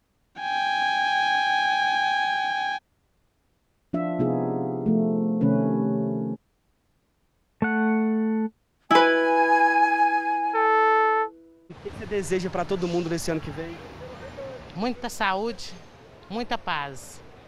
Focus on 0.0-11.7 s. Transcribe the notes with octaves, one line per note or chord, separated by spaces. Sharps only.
G5 G#5
F3 D4 F4 E5
C3 B3 D#4 F4 G#4
F3 A3
C3 D#3 A3 C#4 B4
A3 F#5
E4 B4 G#5
A4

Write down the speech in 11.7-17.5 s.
O que você deseja para todo mundo nesse ano que vem? Muita saúde, muita paz.